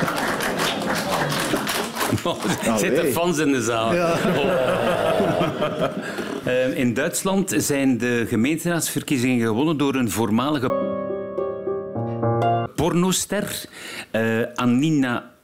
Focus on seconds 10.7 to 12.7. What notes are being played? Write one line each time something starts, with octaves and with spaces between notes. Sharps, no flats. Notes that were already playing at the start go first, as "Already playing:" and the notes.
Already playing: G3 C4 C#5 D#5
G3
G4
G4 C#5
G4
A#2
A#2
F5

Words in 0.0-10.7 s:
er zitten fans in de zaal. Ja. Uh, in Duitsland zijn de gemeenteraadsverkiezingen gewonnen door een voormalige